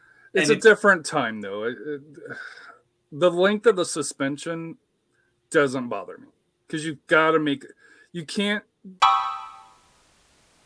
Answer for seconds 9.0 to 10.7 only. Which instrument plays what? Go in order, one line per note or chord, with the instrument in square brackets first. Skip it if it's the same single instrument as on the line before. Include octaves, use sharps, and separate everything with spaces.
[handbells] G5 A5 B5 C#6 D#6 E6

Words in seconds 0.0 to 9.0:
It's a different time, though. It- it- the length of the suspension doesn't bother me because you've got to make you can't